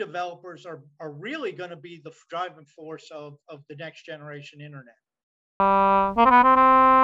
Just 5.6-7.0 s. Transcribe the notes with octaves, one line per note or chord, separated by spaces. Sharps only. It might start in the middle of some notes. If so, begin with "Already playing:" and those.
Already playing: G3
A#3
C4
B3
C4
C4